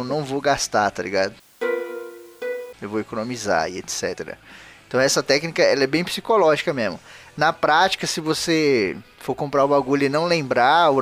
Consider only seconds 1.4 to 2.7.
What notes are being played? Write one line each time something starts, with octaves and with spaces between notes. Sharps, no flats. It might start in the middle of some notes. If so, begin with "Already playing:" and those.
F4 A#4 B4
B4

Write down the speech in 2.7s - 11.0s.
Eu vou economizar e etc. Então essa técnica ela é bem psicológica mesmo. Na prática, se você for comprar o bagulho e não lembrar ou